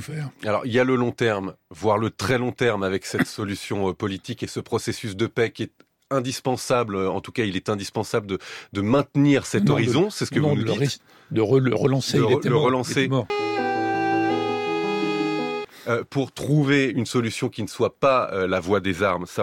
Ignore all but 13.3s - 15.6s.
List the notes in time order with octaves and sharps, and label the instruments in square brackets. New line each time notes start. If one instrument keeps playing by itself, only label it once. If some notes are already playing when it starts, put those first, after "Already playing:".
Already playing: [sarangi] G#4
[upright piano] A2
[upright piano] B3 [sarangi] G4
[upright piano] A2
E3
A2
[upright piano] B3 [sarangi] G#4
[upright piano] B3
E3
G3
D#3
D#3
B3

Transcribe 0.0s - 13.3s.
faire. Alors il y a le long terme, voire le très long terme avec cette solution euh, politique et ce processus de paix qui est indispensable, en tout cas il est indispensable de, de maintenir cet horizon, c'est ce que vous nous dites. De relancer, de le relancer